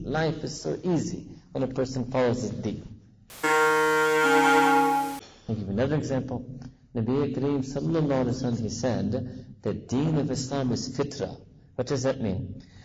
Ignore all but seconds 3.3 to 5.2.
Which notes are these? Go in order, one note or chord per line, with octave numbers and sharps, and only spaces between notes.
D#3
C#4